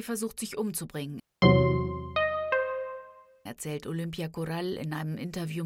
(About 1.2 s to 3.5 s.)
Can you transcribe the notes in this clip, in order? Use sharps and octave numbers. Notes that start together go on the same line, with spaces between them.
E2 C3 F#3 C6
D#5
C5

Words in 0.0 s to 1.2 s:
versucht, sich umzubringen,